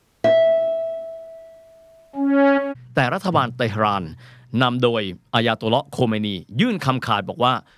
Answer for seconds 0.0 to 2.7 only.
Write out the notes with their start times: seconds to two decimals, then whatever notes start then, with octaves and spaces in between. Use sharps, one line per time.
0.24 E5
2.16 C#4